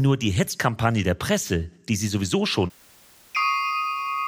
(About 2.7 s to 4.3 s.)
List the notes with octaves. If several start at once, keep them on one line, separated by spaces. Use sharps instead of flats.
C#6 D#6 C7 D7 D#7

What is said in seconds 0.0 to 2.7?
nur die Hetzkampagne der Presse, die sie sowieso schon